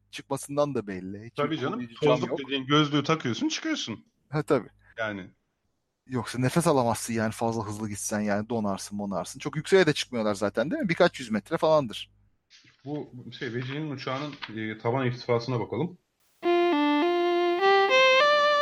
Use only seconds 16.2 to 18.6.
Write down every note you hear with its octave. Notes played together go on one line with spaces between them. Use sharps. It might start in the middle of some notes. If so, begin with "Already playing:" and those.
F4
D4
F4
G4
C5
D5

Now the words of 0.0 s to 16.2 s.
çıkmasından da belli. Hiç tabii canım. Tozluk dediğin gözlüğü takıyorsun çıkıyorsun. Ha tabii. Yani Yoksa nefes alamazsın yani fazla hızlı gitsen yani donarsın monarsın. Çok yükseğe de çıkmıyorlar zaten değil mi? Birkaç yüz metre falandır. Bu şey Veci'nin uçağının e, tavan irtifasına bakalım.